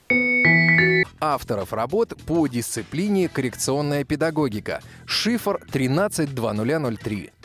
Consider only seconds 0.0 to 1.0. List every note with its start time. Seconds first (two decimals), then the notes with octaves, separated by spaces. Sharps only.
0.10 B3 C#7
0.45 E3 B6
0.69 B6
0.78 F#4 A6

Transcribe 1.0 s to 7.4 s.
авторов работ по дисциплине коррекционная педагогика, шифр 132003.